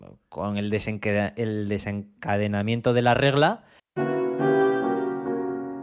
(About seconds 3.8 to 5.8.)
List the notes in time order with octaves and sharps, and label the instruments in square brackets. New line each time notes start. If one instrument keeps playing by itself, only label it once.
[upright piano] D3 A#3 C#4 E4 B4 [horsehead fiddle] F#4
[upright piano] D3 A#3 C#4 E4 B4 [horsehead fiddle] G4
[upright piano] G3 A#3 C#4 F#4 A#4
A#3 C#4 F#4 A#4